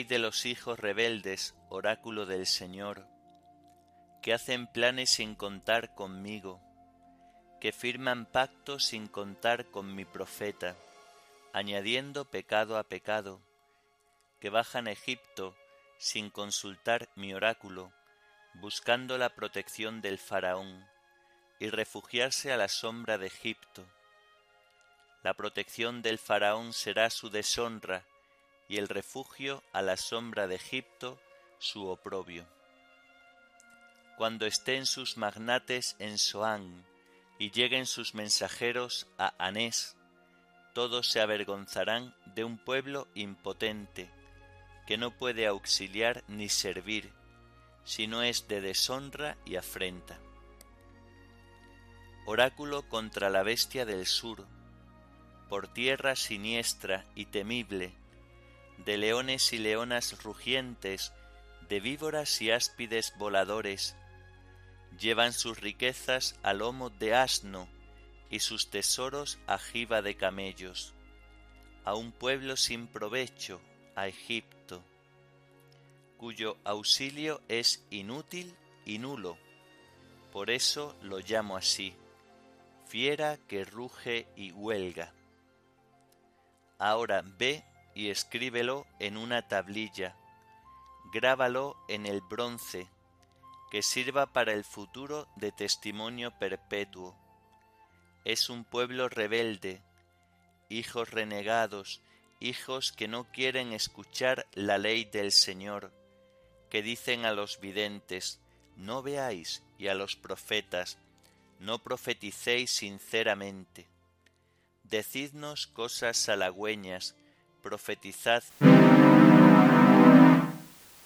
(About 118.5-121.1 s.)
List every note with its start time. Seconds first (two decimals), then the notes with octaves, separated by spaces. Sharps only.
118.61 D3 E3 G3 B3 C4 D#4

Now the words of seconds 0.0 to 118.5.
de los hijos rebeldes, oráculo del Señor, que hacen planes sin contar conmigo, que firman pactos sin contar con mi profeta, añadiendo pecado a pecado, que bajan a Egipto sin consultar mi oráculo, buscando la protección del faraón, y refugiarse a la sombra de Egipto. La protección del faraón será su deshonra, y el refugio a la sombra de Egipto su oprobio. Cuando estén sus magnates en Soán y lleguen sus mensajeros a Anés, todos se avergonzarán de un pueblo impotente, que no puede auxiliar ni servir, si no es de deshonra y afrenta. Oráculo contra la bestia del sur, por tierra siniestra y temible, de leones y leonas rugientes, de víboras y áspides voladores, llevan sus riquezas a lomo de asno y sus tesoros a jiba de camellos, a un pueblo sin provecho, a Egipto, cuyo auxilio es inútil y nulo, por eso lo llamo así, fiera que ruge y huelga. Ahora ve y escríbelo en una tablilla, grábalo en el bronce, que sirva para el futuro de testimonio perpetuo. Es un pueblo rebelde, hijos renegados, hijos que no quieren escuchar la ley del Señor, que dicen a los videntes, no veáis, y a los profetas, no profeticéis sinceramente. Decidnos cosas halagüeñas, profetizad